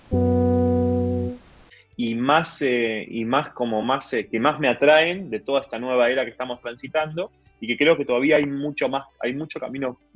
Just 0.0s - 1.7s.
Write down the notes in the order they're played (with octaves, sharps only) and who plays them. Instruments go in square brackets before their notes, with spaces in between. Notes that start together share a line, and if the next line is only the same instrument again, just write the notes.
[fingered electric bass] F#2 [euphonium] B3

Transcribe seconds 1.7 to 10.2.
y más, eh, y más como más, eh, que más me atraen de toda esta nueva era que estamos transitando y que creo que todavía hay mucho más, hay mucho camino